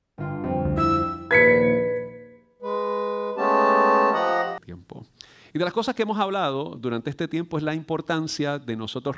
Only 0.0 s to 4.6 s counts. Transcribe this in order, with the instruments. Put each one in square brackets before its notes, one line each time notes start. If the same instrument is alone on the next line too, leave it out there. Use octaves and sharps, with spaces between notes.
[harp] G1 F4
[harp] F2 [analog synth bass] C3
[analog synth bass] D2
[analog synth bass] E4 [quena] E6
[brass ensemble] A#1 D#2 [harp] B4 [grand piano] G#6 B6 C#7
[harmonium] G#3 B4
G#3 A3 B3 C#4 G4 A5
F3 G4 D#5 F#5 A#5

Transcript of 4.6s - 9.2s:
tiempo. Y de las cosas que hemos hablado durante este tiempo es la importancia de nosotros